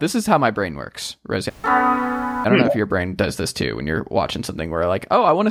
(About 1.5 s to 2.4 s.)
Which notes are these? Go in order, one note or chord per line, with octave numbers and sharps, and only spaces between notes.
B3 C#4 A4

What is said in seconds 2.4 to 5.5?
I don't know if hmm. your brain does this too when you're watching something where like, oh, I want a